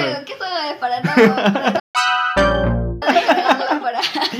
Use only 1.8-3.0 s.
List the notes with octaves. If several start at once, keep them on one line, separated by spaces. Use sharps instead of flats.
F#5 B5 D#6 E6 F#6 G6
A#1 G3 C#4 D5 G6
A#1 A#2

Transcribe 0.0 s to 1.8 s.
juego- ¿Qué juego es para